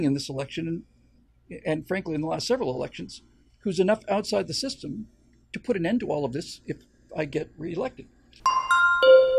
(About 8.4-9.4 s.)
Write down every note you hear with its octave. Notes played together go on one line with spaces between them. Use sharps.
C6
F6
C5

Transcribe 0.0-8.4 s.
in this election, and, and frankly, in the last several elections, who's enough outside the system to put an end to all of this if I get reelected.